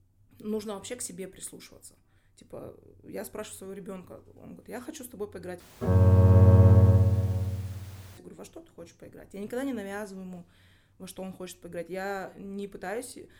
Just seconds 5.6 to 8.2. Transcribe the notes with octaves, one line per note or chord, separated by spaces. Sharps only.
F#2 A2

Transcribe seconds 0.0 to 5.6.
нужно вообще к себе прислушиваться. Типа, я спрашиваю своего ребенка, он говорит, я хочу с тобой поиграть.